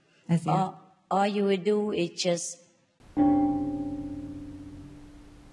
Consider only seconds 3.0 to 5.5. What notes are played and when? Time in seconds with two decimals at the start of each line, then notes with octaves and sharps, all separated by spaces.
3.17 F#1 C3 C#4 D4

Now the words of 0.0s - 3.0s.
Ezért. All, all you will do is just